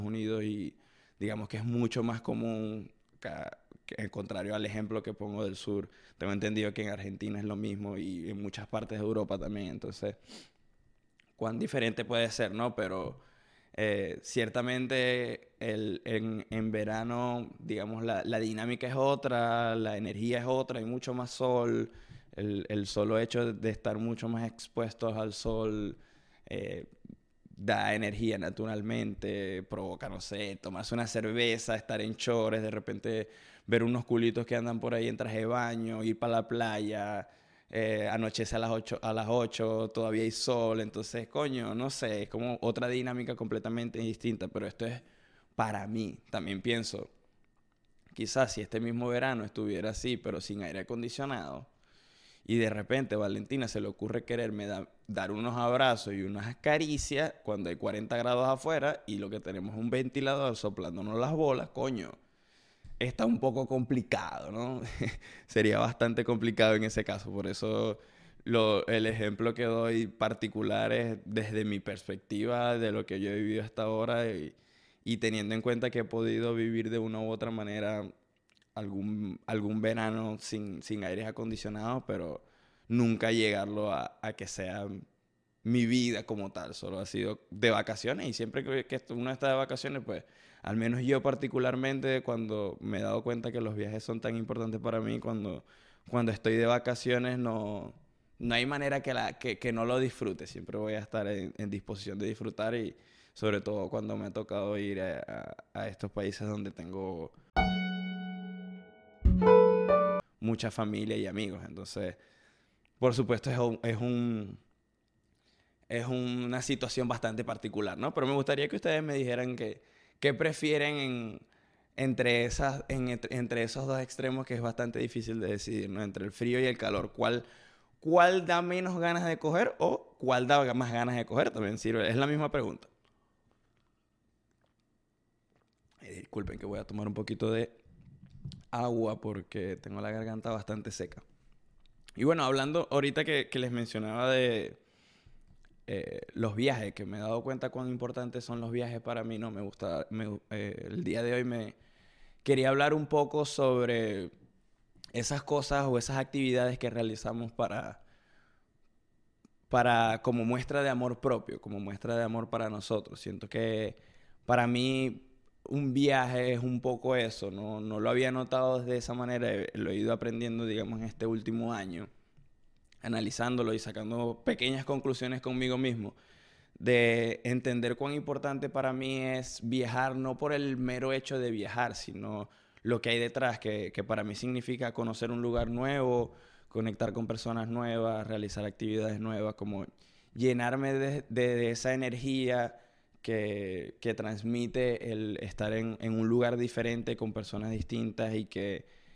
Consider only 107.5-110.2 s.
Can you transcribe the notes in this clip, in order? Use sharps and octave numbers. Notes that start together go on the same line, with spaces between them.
F#3 F#5
F#3
A4
B4
D5